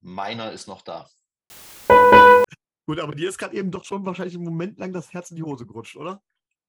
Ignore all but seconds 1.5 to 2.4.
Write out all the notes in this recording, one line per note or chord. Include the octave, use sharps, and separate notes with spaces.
B4
B4